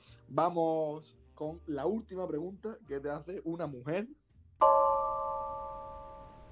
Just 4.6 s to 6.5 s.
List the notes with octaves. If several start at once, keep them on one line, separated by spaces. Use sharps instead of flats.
C#5 D#5 A5 C6 D6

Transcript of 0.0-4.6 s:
vamos con la última pregunta que te hace una mujer.